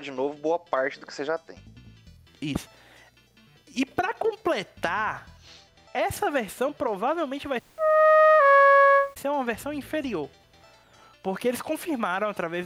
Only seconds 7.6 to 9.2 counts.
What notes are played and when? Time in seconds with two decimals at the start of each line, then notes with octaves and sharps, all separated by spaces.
7.81 D#5
8.41 C#5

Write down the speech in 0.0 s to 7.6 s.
de novo boa parte do que você já tem. Isso. E para completar, essa versão provavelmente vai